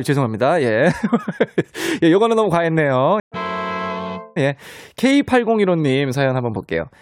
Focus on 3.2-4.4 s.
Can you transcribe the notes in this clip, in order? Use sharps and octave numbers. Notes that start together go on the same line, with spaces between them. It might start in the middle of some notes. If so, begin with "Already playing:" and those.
F#3 A3 E4 A#4 C5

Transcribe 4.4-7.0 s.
예. K8015님 사연 한번 볼게요.